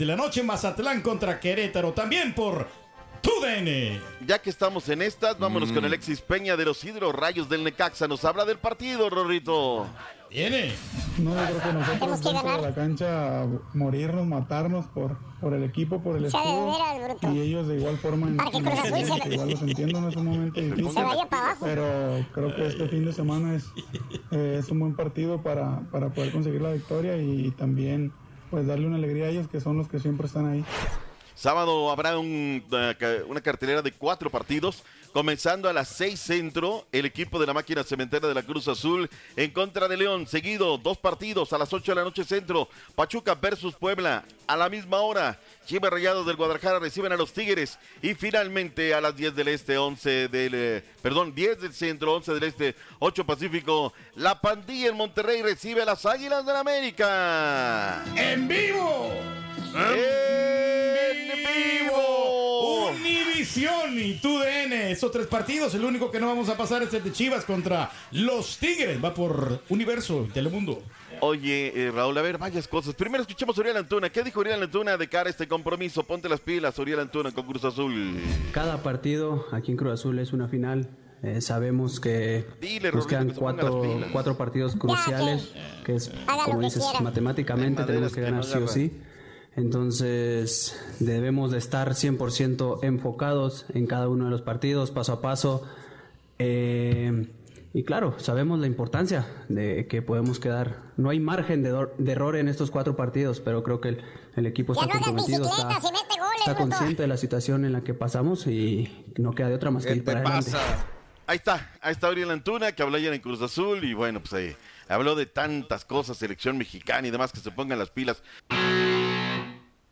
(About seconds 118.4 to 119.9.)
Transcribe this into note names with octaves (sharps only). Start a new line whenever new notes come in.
B2 F#3